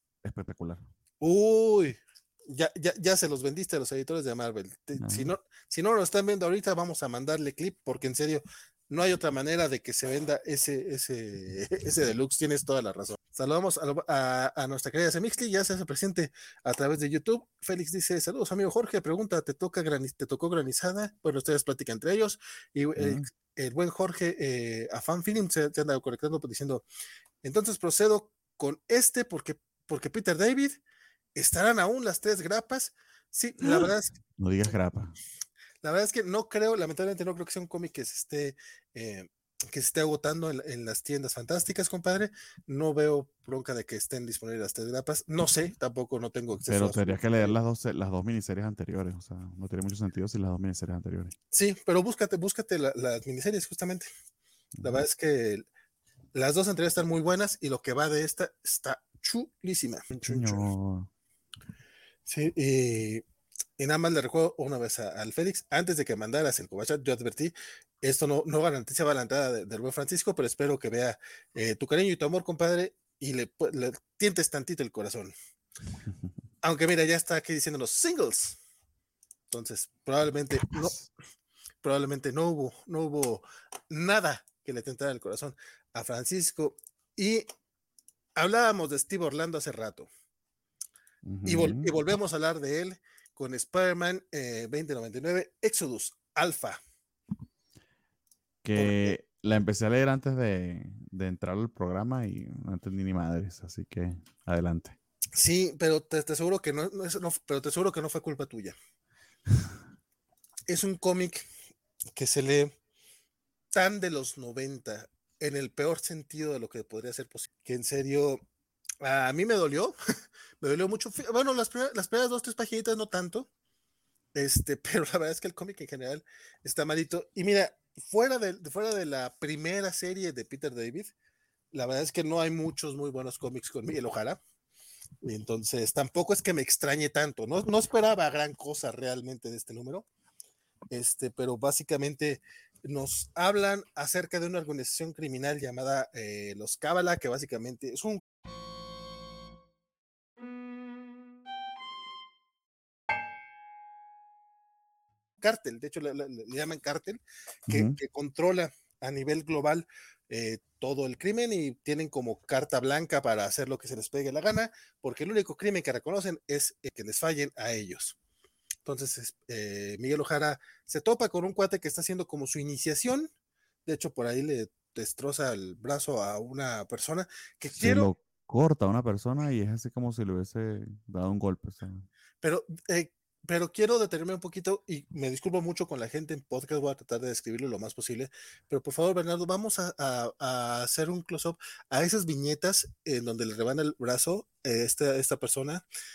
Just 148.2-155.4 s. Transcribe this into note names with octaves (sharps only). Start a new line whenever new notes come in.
A1 F3 C5 C#6
B3
G5
C6
G#5 G6 C7 C#7 E7